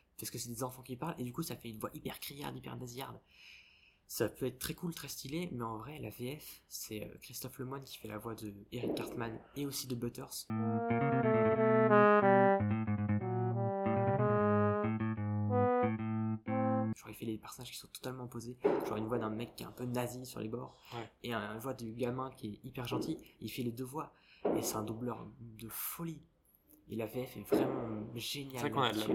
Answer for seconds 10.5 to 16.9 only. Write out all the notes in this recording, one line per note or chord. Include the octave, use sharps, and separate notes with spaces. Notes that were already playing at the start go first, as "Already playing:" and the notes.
Already playing: A2
A#3
A#2
C#3
C3
B2 A3
A#2
A2
A#2
B2 A3
G#3
B2 G3
G#2
A2
G#2
G#2
G#2
A#2 F#3
G3
A2
A#2
A#2
C3
B2 G#3
A#2
G#2
A2
A2
G#2
B3
A2
A2
A2 C4